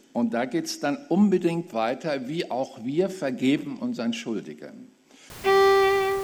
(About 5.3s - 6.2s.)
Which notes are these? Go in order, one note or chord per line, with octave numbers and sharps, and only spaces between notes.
G4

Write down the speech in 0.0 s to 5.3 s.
Und da geht es dann unbedingt weiter, wie auch wir vergeben unseren Schuldigen.